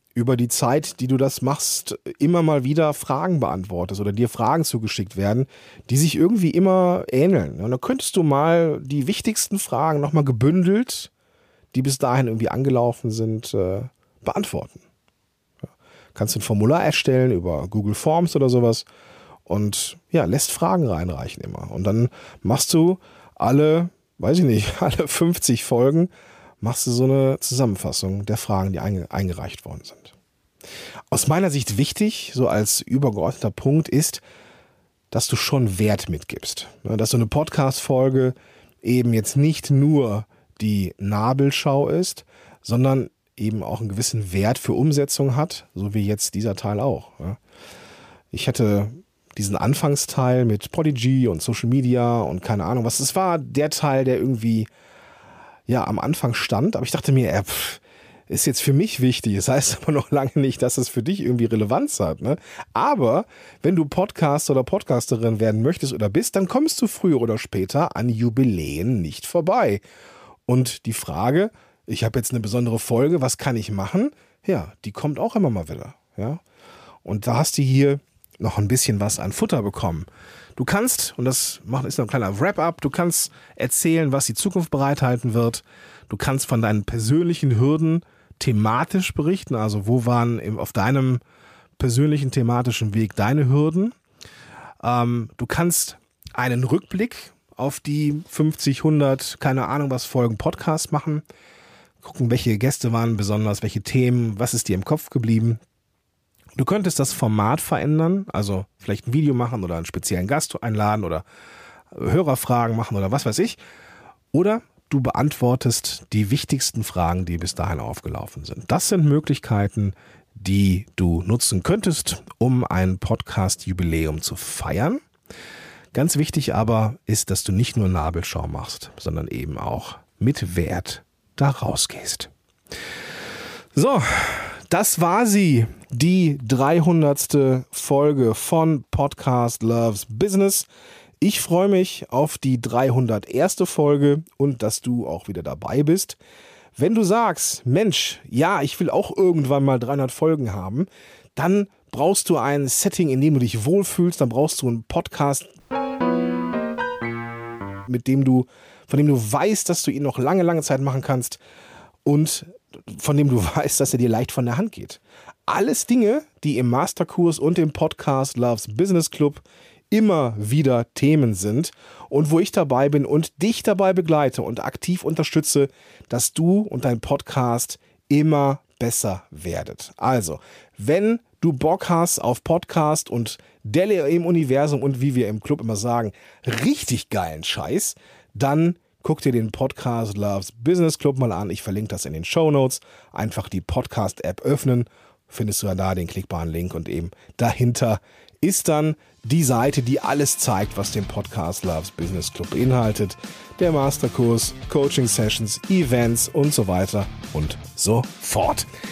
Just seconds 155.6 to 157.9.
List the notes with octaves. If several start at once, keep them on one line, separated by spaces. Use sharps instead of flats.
C4 A#4 C#5 G#5
F3 B3 E4 B4 C#5
A#3 G4 C5 D#5
B4 A#5 G6
A#2 B6 C#7
G2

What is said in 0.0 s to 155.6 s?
über die Zeit, die du das machst, immer mal wieder Fragen beantwortest oder dir Fragen zugeschickt werden, die sich irgendwie immer ähneln. Und dann könntest du mal die wichtigsten Fragen nochmal gebündelt, die bis dahin irgendwie angelaufen sind, äh, beantworten. Ja. Kannst du ein Formular erstellen über Google Forms oder sowas und ja, lässt Fragen reinreichen immer. Und dann machst du alle, weiß ich nicht, alle 50 Folgen machst du so eine Zusammenfassung der Fragen, die eingereicht worden sind. Aus meiner Sicht wichtig, so als übergeordneter Punkt ist, dass du schon Wert mitgibst. Dass so eine Podcast-Folge eben jetzt nicht nur die Nabelschau ist, sondern eben auch einen gewissen Wert für Umsetzung hat, so wie jetzt dieser Teil auch. Ich hätte diesen Anfangsteil mit Prodigy und Social Media und keine Ahnung was. Es war der Teil, der irgendwie ja am Anfang stand, aber ich dachte mir, äh, ist jetzt für mich wichtig. Das heißt aber noch lange nicht, dass es für dich irgendwie Relevanz hat. Ne? Aber wenn du Podcaster oder Podcasterin werden möchtest oder bist, dann kommst du früher oder später an Jubiläen nicht vorbei. Und die Frage, ich habe jetzt eine besondere Folge, was kann ich machen? Ja, die kommt auch immer mal wieder. Ja. Und da hast du hier noch ein bisschen was an Futter bekommen. Du kannst, und das ist noch ein kleiner Wrap-up, du kannst erzählen, was die Zukunft bereithalten wird. Du kannst von deinen persönlichen Hürden thematisch berichten. Also wo waren auf deinem persönlichen thematischen Weg deine Hürden? Ähm, du kannst einen Rückblick auf die 50, 100, keine Ahnung was Folgen Podcast machen. Gucken, welche Gäste waren besonders, welche Themen, was ist dir im Kopf geblieben. Du könntest das Format verändern, also vielleicht ein Video machen oder einen speziellen Gast einladen oder Hörerfragen machen oder was weiß ich. Oder du beantwortest die wichtigsten Fragen, die bis dahin aufgelaufen sind. Das sind Möglichkeiten, die du nutzen könntest, um ein Podcast-Jubiläum zu feiern. Ganz wichtig aber ist, dass du nicht nur Nabelschau machst, sondern eben auch mit Wert da rausgehst. So, das war sie, die 300. Folge von Podcast Loves Business. Ich freue mich auf die 301. Folge und dass du auch wieder dabei bist. Wenn du sagst, Mensch, ja, ich will auch irgendwann mal 300 Folgen haben, dann brauchst du ein Setting, in dem du dich wohlfühlst, dann brauchst du einen Podcast,